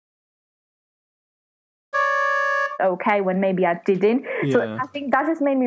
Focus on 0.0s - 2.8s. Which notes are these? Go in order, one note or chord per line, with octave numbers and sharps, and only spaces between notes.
C#5 D5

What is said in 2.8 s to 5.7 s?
okay when maybe I didn't so I think that just made me